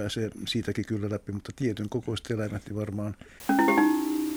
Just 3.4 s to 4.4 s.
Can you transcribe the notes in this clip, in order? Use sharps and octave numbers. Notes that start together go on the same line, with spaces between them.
C#4
E4
G4
D#4